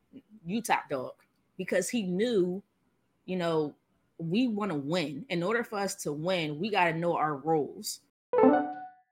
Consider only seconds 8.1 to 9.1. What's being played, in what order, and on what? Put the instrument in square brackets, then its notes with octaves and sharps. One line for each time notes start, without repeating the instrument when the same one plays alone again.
[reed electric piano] B4
A4
C4
D4
F#5